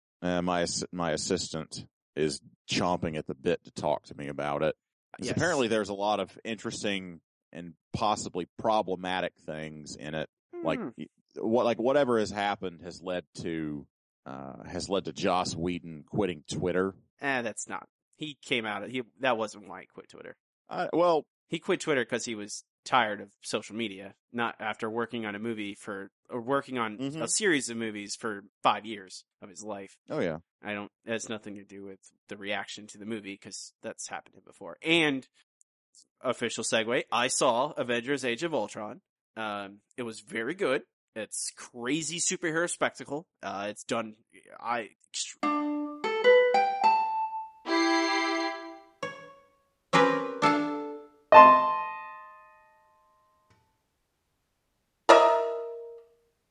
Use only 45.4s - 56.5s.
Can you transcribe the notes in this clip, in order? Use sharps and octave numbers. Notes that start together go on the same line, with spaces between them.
D4
A4
B4
G5
A5
E4 G4 C7
C#5
C4 C#4 G4 A#4 B4
D4 A4 F5 A5
D#5 A5 C6
A#4 D#5 E5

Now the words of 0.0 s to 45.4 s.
Uh, my my assistant is chomping at the bit to talk to me about it. Yes. Apparently, there's a lot of interesting and possibly problematic things in it. Like Hmm. what like whatever has happened has led to uh has led to Joss Whedon quitting Twitter. Eh, that's not. He came out. He that wasn't why he quit Twitter. Uh, well, He quit Twitter because he was tired of social media. Not after working on a movie for or working on Mhm. a series of movies for five years of his life. oh yeah, I don't. It has nothing to do with the reaction to the movie because that's happened to him before. And official segue. I saw Avengers: Age of Ultron. Um, it was very good. It's crazy superhero spectacle. Uh, it's done. I